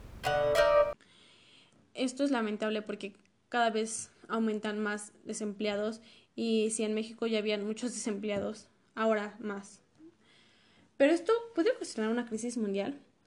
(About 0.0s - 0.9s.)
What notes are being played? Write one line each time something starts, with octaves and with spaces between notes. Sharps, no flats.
B2 D3 F#5
D#4 A#4 D5 E5